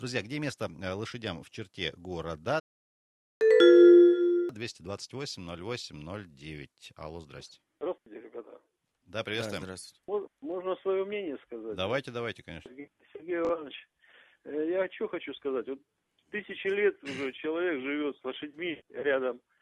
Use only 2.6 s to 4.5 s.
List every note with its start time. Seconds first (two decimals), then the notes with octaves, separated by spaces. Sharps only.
3.41 A4
3.51 B4
3.60 F4